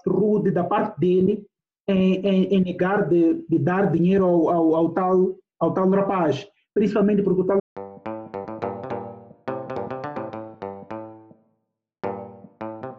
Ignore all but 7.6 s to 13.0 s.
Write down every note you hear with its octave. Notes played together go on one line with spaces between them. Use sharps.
G2
A2
G2
A2
G2 A#2
C3
G2 A#2
A2 C3
C3
G2 A#2
C3
D3
A2 C3
A2
G2
A2
G2 A#2
A2
C3